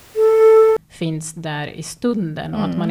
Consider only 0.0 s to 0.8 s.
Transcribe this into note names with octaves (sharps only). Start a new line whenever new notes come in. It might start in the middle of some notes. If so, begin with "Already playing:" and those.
A4